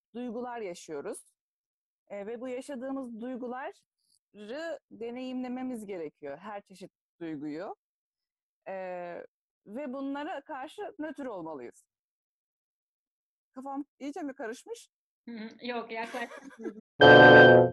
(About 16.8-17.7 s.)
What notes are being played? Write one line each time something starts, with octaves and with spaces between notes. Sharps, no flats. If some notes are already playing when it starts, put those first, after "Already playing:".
F2 B2 D3 G6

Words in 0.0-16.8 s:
duygular yaşıyoruz. E, ve bu yaşadığımız duyguları deneyimlememiz gerekiyor. Her çeşit duyguyu. E, ve bunlara karşı nötr olmalıyız. Kafam iyice mi karışmış? Yok yaklaşmışsınız